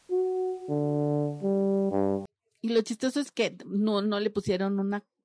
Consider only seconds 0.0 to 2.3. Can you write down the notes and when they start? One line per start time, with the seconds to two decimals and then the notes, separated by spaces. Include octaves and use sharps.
0.11 F#4
0.69 D3
1.43 G3
1.91 G2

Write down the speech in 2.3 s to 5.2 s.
y lo chistoso es que no, no le pusieron una